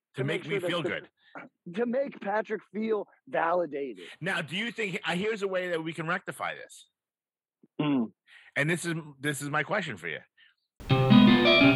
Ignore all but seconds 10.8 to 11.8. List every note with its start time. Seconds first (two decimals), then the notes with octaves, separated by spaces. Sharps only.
10.91 C3
11.10 G#3 B3
11.27 B3 F4
11.45 D5 E5
11.61 C3 C#4